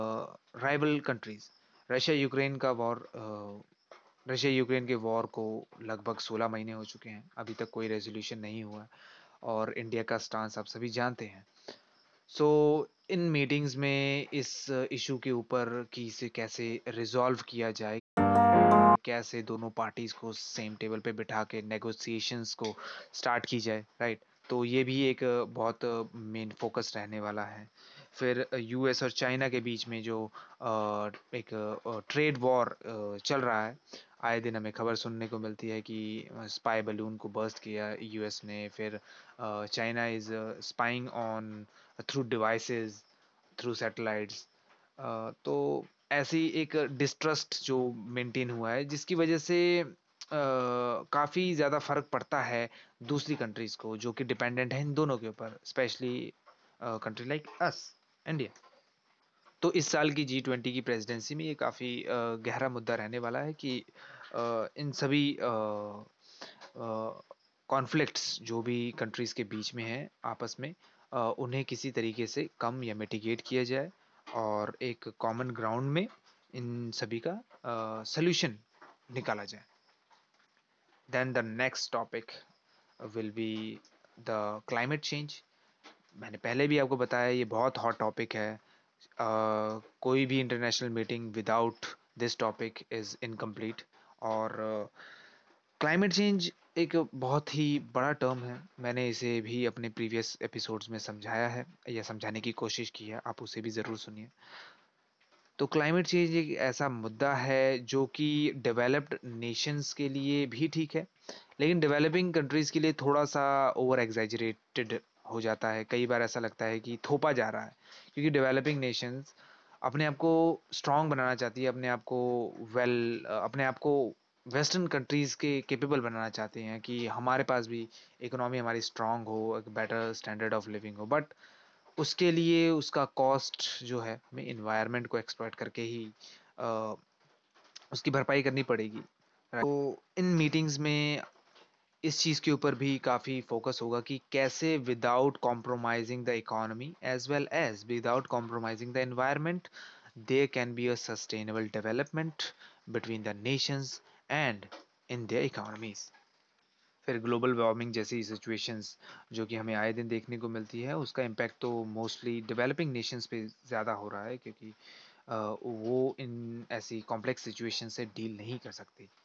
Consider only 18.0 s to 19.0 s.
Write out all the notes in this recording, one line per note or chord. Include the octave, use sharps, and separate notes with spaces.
G2 A#3
A#3
F3 G#3
G#3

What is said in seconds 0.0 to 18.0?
rival countries Russia Ukraine का वॉर रशिया यूक्रेन के वॉर को लगभग 16 महीने हो चुके हैं। अभी तक कोई रेजोल्यूशन नहीं हुआ। और इंडिया का स्टांस आप सभी जानते हैं। सो so, इन मीटिंग्स में इस इशू के ऊपर कि इसे कैसे रिजॉल्व किया जाए